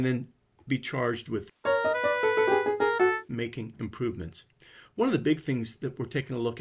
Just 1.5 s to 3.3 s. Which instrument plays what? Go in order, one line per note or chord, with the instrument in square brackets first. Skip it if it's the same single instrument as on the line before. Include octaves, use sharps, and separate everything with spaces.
[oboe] A#4 [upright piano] C#5
[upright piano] D#5
[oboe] B4
[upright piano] D5
A4
A4
G4
G#4
G#4
[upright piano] G#4 [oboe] A#4
[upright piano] F#4 [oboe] A4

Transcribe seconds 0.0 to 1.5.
then be charged with